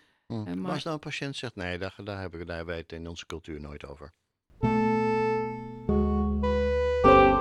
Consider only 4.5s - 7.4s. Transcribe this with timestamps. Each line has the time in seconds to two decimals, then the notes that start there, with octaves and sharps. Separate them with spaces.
4.63 B2 A3 A4
5.89 D2 G#3 F#4
6.43 B4
7.04 G1 B3 C#4 G4 A4 C5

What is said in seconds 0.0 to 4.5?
Hm. Maar, maar als nou een patiënt zegt, nee, daar, daar, hebben we, daar het in onze cultuur nooit over.